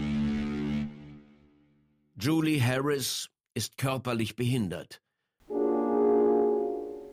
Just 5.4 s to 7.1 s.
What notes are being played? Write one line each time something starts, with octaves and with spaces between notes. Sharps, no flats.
A#3 C#4 D4 F4 F#4 G#4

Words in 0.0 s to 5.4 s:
Julie Harris ist körperlich behindert.